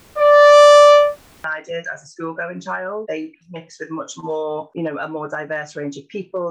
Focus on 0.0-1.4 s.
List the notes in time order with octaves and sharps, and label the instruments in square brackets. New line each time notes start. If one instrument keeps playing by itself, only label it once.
[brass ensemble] D5